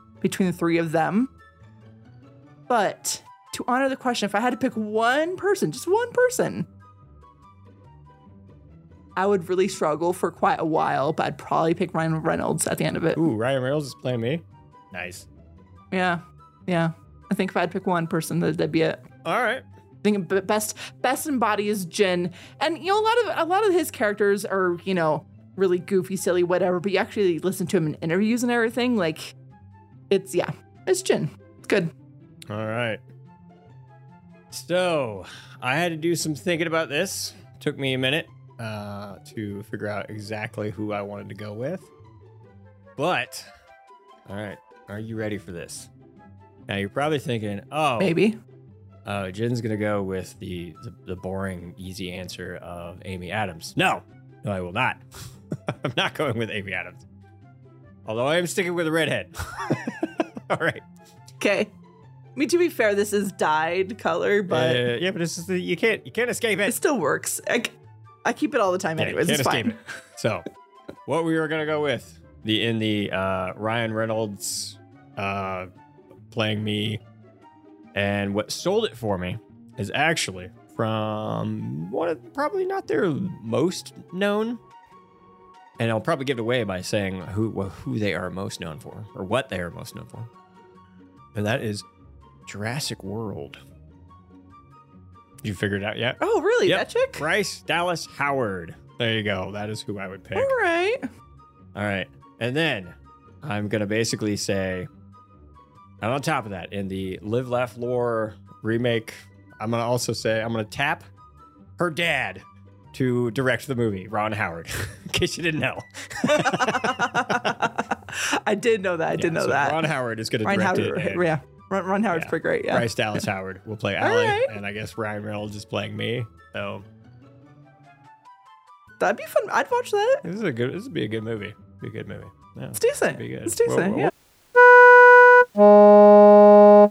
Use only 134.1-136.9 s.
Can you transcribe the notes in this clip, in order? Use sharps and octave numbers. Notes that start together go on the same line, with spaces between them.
B4
G#3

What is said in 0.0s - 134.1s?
between the three of them. But to honor the question, if I had to pick one person, just one person, I would really struggle for quite a while, but I'd probably pick Ryan Reynolds at the end of it. Ooh, Ryan Reynolds is playing me. Nice. Yeah, yeah. I think if I had to pick one person, that- that'd be it. All right. I think best best embodies Jin, and you know a lot of a lot of his characters are you know really goofy, silly, whatever. But you actually listen to him in interviews and everything, like it's yeah, it's Jin. It's good. All right. So I had to do some thinking about this. Took me a minute. uh, to figure out exactly who I wanted to go with. But, all right, are you ready for this? Now you're probably thinking, oh, Maybe. Uh, Jen's gonna go with the, the the boring, easy answer of Amy Adams. No, no, I will not. I'm not going with Amy Adams. Although I am sticking with a redhead. All right. Okay. I mean, to be fair, this is dyed color, but Uh, yeah, but this is the, you can't you can't escape it it. still works. I keep it all the time, Yeah, anyways. can't It's fine. it. So, what we were gonna go with the in the uh, Ryan Reynolds uh, playing me, and what sold it for me is actually from one of probably not their most known, and I'll probably give it away by saying who who they are most known for or what they are most known for, and that is Jurassic World. You figured it out yet? Oh, really? Yep. That chick? Bryce Dallas Howard. There you go. That is who I would pick. All right. All right. And then I'm going to basically say, and on top of that, in the Live Laugh Lore remake, I'm going to also say, I'm going to tap her dad to direct the movie, Ron Howard, in case you didn't know. I did know that. I did Yeah, know so that. Ron Howard is going to Ryan direct Howard, it. yeah. Ron, Ron Howard's Yeah. pretty great. Yeah. Bryce Dallas Howard will play All Allie, right. and I guess Ryan Reynolds is playing me. So That'd be fun. I'd watch that. this is a good. This would be a good movie. Be a good movie. Yeah. It's decent. be good. It's decent. What, what yeah.